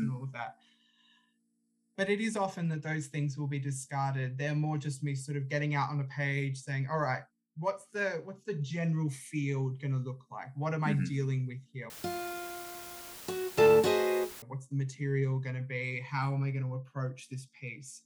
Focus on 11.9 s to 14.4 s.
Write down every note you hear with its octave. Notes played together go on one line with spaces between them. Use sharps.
F4
F#4
D2 G#2 E4 F4 A4 A5
F#4 G#4 B4 C5 D#5